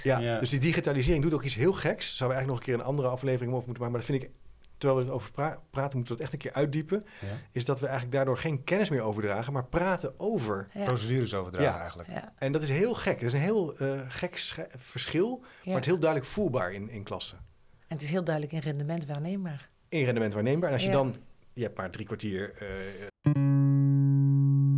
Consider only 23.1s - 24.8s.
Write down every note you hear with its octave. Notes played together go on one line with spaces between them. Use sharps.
D3
C#3